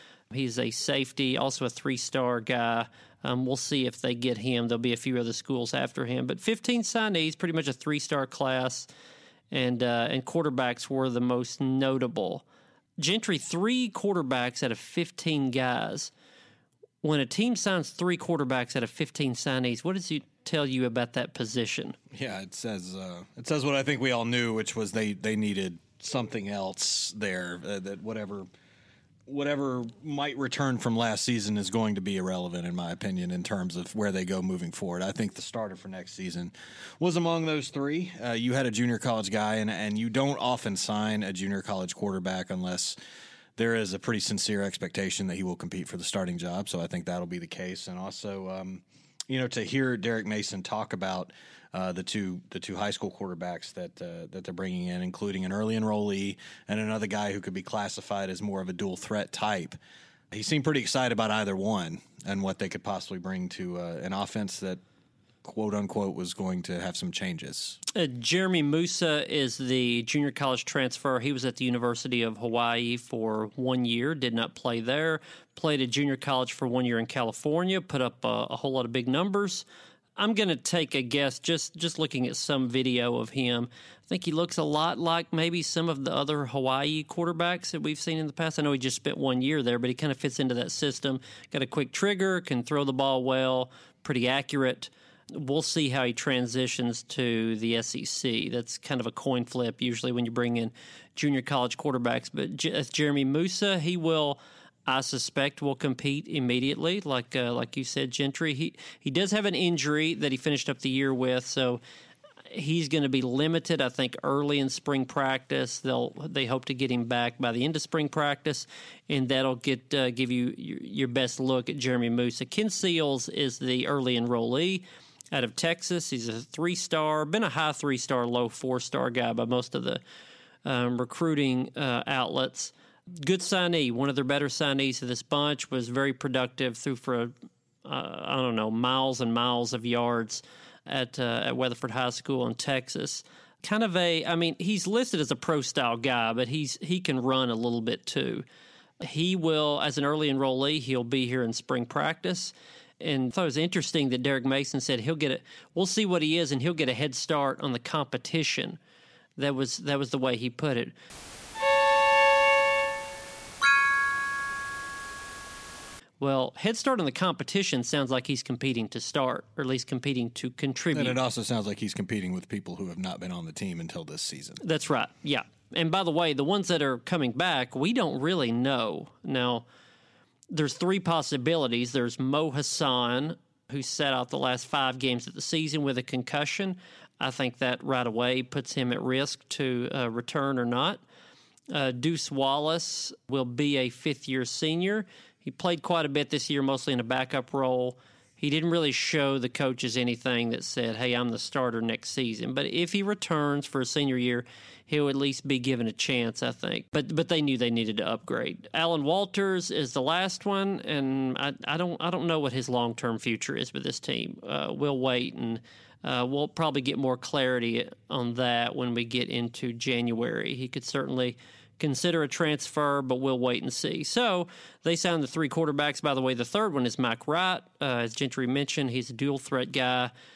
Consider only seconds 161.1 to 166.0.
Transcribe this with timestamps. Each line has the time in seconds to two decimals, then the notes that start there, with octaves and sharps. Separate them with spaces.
161.58 C#5 A5
163.62 C#6 F6 G#6 C#7 D#7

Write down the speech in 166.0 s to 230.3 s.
Well, head start on the competition sounds like he's competing to start, or at least competing to contribute. And it also sounds like he's competing with people who have not been on the team until this season. That's right. Yeah. And by the way, the ones that are coming back, we don't really know. Now, there's three possibilities. There's Mo Hasan, who sat out the last five games of the season with a concussion. I think that right away puts him at risk to uh, return or not. Uh, Deuce Wallace will be a fifth year senior. He played quite a bit this year, mostly in a backup role. he didn't really show the coaches anything that said, "Hey, I'm the starter next season." But if he returns for a senior year, he'll at least be given a chance, I think. But but they knew they needed to upgrade. Allan Walters is the last one, and I, I don't I don't know what his long term future is with this team. Uh, we'll wait and. Uh, we'll probably get more clarity on that when we get into January. He could certainly consider a transfer, but we'll wait and see. So they signed the three quarterbacks. By the way, the third one is Mike Wright. Uh, as Gentry mentioned, he's a dual threat guy,